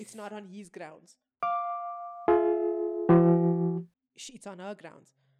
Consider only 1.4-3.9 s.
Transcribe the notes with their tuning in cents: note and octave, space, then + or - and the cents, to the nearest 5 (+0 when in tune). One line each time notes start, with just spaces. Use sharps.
F5 +0 D6 +0
F4 -10 G#4 +35 E5 +0
F3 -45 F#4 +45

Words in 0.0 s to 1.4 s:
It's not on his grounds.